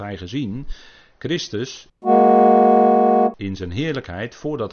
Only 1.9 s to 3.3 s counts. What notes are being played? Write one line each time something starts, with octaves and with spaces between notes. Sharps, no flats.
G#3 A#3 F#4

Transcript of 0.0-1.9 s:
hij gezien Christus